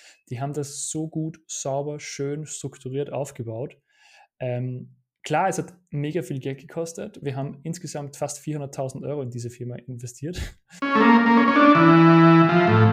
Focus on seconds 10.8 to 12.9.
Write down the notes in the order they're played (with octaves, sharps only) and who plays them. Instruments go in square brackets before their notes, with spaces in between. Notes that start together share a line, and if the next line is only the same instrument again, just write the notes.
[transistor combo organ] C#4
A3
A#3
A#3
C#4
C#4
D4
E3
F3
A2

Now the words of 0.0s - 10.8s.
Die haben das so gut, sauber, schön, strukturiert aufgebaut. Ähm, klar, es hat mega viel Geld gekostet. Wir haben insgesamt fast 400.000 Euro in diese Firma investiert.